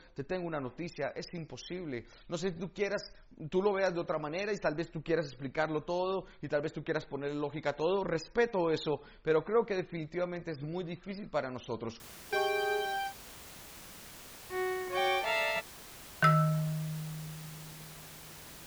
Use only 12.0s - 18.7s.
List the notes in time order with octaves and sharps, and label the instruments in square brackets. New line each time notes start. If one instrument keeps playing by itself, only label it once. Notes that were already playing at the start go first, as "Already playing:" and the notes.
[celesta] G4 D#5 C#6 [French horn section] G#4 [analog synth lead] G5
[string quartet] F#4
F#4 C#5 G5 D6
A4 D5 E5 F5 A#5
[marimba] D#3 E6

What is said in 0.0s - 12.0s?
Te tengo una noticia, es imposible. No sé si tú quieras, tú lo veas de otra manera y tal vez tú quieras explicarlo todo y tal vez tú quieras poner lógica a todo. Respeto eso, pero creo que definitivamente es muy difícil para nosotros.